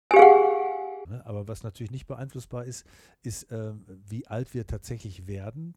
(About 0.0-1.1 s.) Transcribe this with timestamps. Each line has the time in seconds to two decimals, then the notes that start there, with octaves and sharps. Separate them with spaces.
0.11 G#5
0.14 G4
0.16 F5
0.19 G#4
0.22 F#5